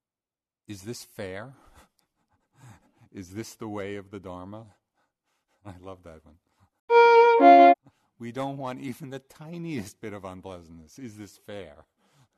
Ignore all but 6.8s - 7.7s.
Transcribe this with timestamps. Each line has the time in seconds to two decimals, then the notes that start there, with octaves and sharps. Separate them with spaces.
6.92 A#4
7.38 C#4 F4